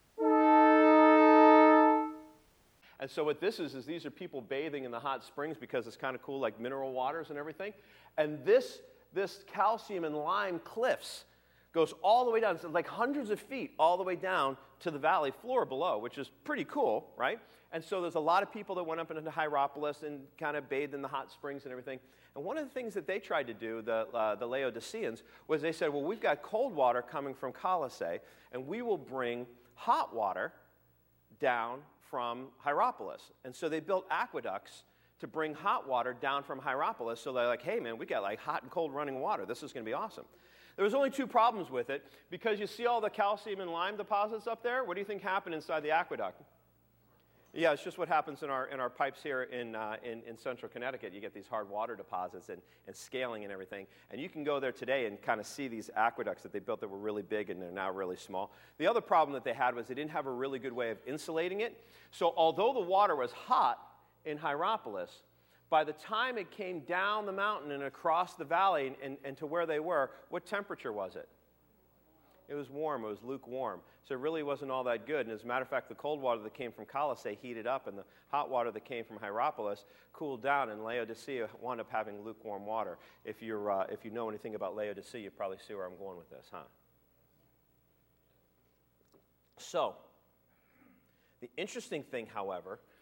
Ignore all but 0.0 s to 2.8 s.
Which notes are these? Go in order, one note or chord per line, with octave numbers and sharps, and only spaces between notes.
D#4 A4